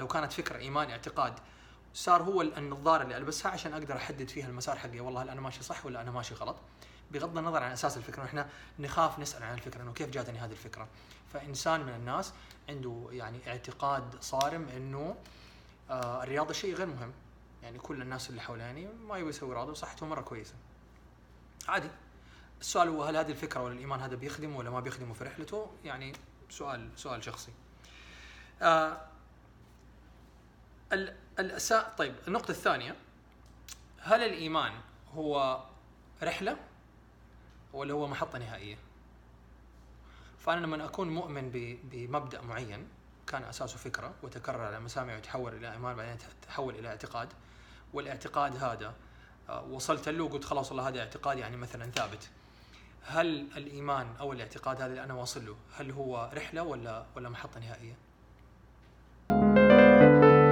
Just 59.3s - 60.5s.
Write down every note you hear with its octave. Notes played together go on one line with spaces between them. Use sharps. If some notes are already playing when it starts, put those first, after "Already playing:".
Already playing: D2 G#3 B3 F5
G#3
C5
B3 D5
C5
D3 B4
A4
D3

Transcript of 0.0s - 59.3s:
لو كانت فكرة إيمان اعتقاد صار هو النظارة اللي ألبسها عشان أقدر أحدد فيها المسار حقي. والله هل أنا ماشي صح ولا أنا ماشي غلط؟ بغض النظر عن أساس الفكرة إحنا نخاف نسأل عن الفكرة إنه كيف جاتني هذه الفكرة. فإنسان من الناس عنده يعني اعتقاد صارم إنه آه الرياضة شيء غير مهم. يعني كل الناس اللي حولاني ما يبغى يسوي رياضة وصحته مرة كويسة. عادي. السؤال هو هل هذه الفكرة ولا الإيمان هذا بيخدمه ولا ما بيخدمه في رحلته؟ يعني سؤال سؤال شخصي. آه الأساء طيب النقطة الثانية هل الإيمان هو رحلة ولا هو محطة نهائية؟ فأنا لما أكون مؤمن بمبدأ معين كان أساسه فكرة وتكرر على مسامع وتحول إلى إيمان بعدين تحول إلى اعتقاد والاعتقاد هذا آه، وصلت له وقلت خلاص والله هذا اعتقاد يعني مثلا ثابت هل الإيمان أو الاعتقاد هذا اللي أنا واصل له هل هو رحلة ولا ولا محطة نهائية؟